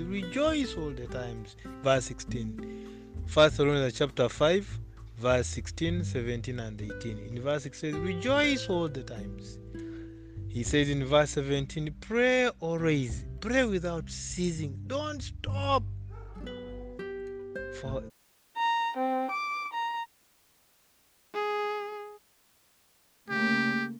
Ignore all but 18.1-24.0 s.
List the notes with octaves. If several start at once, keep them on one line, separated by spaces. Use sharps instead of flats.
A#5
C4
D6
A#5
G#4
C#3 A3 A#3 G4